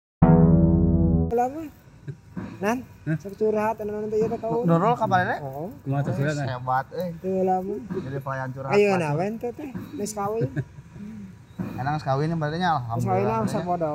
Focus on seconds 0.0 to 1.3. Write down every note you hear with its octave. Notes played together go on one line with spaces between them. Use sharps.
G1 E2 D#3 F#3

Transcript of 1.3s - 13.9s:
lama nan sok curhat anu nanti ya kau Nurul ka Balede? oh Kumaha teh surat? Hebat euy. teh lama Jadi pelayan curhat. ayo na wen teh teh geus kawin Enang geus kawin pada nya geus kawin alhamdulillah. lah sapodo